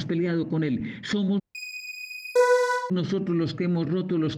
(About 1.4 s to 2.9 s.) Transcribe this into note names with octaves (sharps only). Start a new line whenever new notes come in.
D#7
B4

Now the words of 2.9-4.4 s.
nosotros los que hemos roto los